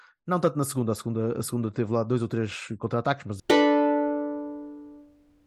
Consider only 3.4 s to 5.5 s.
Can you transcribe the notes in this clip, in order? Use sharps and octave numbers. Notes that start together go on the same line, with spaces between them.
D4 A4 B4